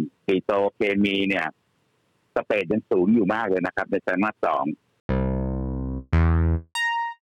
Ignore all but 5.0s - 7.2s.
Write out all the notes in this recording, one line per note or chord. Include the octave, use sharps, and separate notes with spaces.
C2
E2
A#5